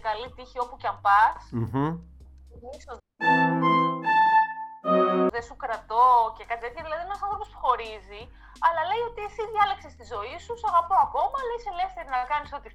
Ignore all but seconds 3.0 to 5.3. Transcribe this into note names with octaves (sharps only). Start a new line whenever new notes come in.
E3 C4 A5
C6
A5
F#3 C4 D#5